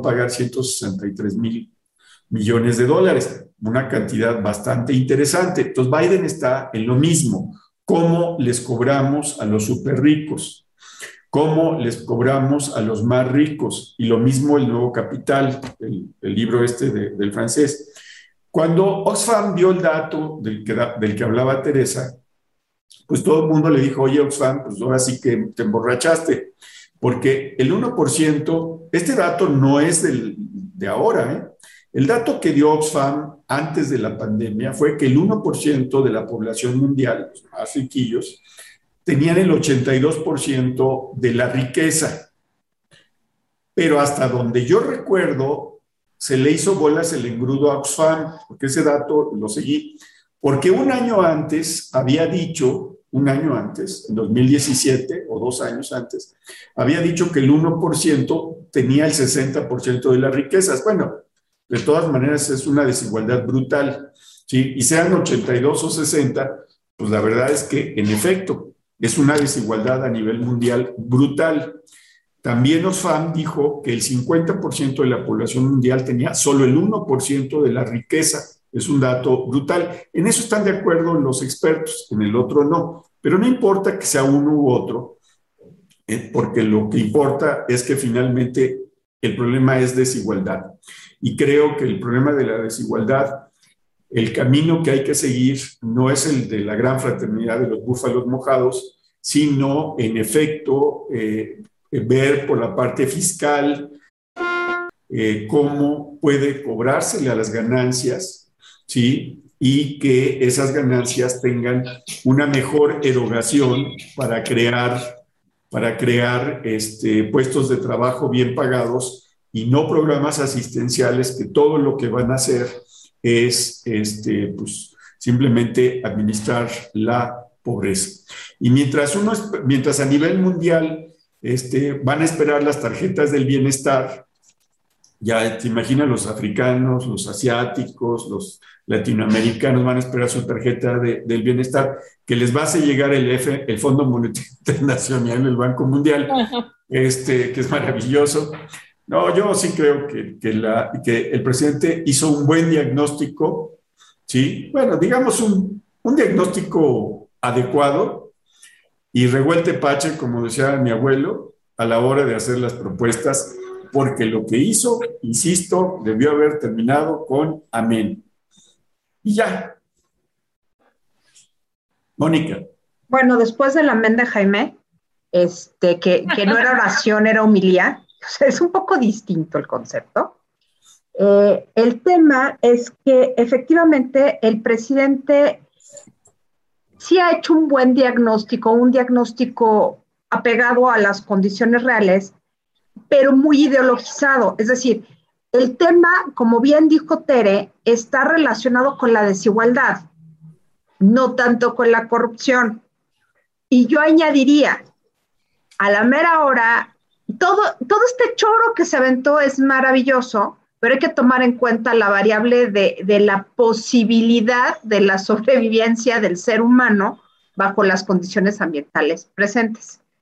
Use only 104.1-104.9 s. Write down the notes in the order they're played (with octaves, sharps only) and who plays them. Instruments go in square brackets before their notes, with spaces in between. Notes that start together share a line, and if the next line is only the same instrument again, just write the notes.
[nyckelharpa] F4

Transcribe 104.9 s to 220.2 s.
eh, cómo puede cobrársele a las ganancias, ¿sí? Y que esas ganancias tengan una mejor erogación para crear, para crear este, puestos de trabajo bien pagados y no programas asistenciales que todo lo que van a hacer es este, pues, simplemente administrar la pobreza. Y mientras, uno, mientras a nivel mundial este, van a esperar las tarjetas del bienestar. Ya te imaginas, los africanos, los asiáticos, los latinoamericanos van a esperar su tarjeta del bienestar, que les va a hacer llegar el, F, el Fondo Monetario Internacional, el Banco Mundial, este, que es maravilloso. No, yo sí creo que, que, que el presidente hizo un buen diagnóstico, ¿sí? Bueno, digamos un, un diagnóstico adecuado, y revuelte pache, como decía mi abuelo, a la hora de hacer las propuestas, porque lo que hizo, insisto, debió haber terminado con amén. Y ya. Mónica. Bueno, después del amén de Jaime, este, que, no era oración, era humilía, es un poco distinto el concepto. Eh, el tema es que efectivamente el presidente sí ha hecho un buen diagnóstico, un diagnóstico apegado a las condiciones reales, pero muy ideologizado. Es decir, el tema, como bien dijo Tere, está relacionado con la desigualdad, no tanto con la corrupción. Y yo añadiría, a la mera hora, todo, todo este choro que se aventó es maravilloso, pero hay que tomar en cuenta la variable de, la posibilidad de la sobrevivencia del ser humano bajo las condiciones ambientales presentes.